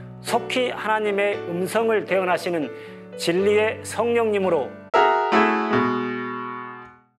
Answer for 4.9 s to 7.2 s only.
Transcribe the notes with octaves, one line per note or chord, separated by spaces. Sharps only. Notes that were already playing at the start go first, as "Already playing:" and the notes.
F#4 G#4 A#4 E5
A3 C#4 E4 F#4 G#4 A4
B2 G#3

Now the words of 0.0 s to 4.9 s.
속히 하나님의 음성을 대언하시는 진리의 성령님으로